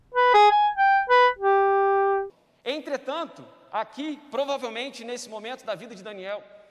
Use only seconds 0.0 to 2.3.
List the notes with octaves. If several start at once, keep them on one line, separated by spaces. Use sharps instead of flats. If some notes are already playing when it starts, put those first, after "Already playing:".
B4
G#4
G#5
G5
B4
G4